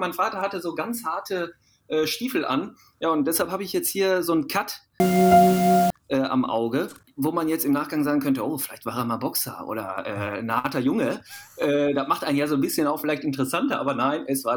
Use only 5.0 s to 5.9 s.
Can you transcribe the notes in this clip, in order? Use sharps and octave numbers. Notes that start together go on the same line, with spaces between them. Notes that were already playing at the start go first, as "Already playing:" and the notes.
Already playing: F#3 F5
F5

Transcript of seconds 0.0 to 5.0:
Mein Vater hatte so ganz harte äh, Stiefel an. Ja, und deshalb habe ich jetzt hier so einen Cut